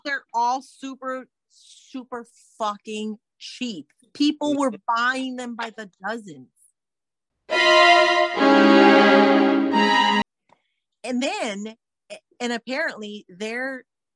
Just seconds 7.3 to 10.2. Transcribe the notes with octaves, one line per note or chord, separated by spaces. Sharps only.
F4 D#5 F5 B5 C6
G#3 C#4 D#4 E4 G4 G#4
G#3 C4 G#4 A#5 B5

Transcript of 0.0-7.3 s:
they're all super super fucking cheap people were buying them by the dozens